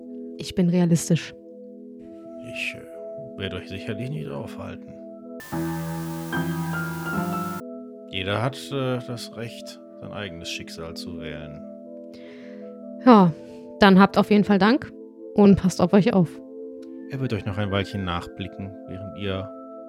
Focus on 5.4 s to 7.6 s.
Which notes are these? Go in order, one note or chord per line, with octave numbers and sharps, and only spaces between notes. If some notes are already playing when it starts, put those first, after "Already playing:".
Already playing: A6
E2 E3
F2 E3 G6
F6
F6
G2 F3 E6
E6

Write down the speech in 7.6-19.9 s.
Jeder hat äh, das Recht, sein eigenes Schicksal zu wählen. Ja, dann habt auf jeden Fall Dank und passt auf euch auf. Er wird euch noch ein Weilchen nachblicken, während ihr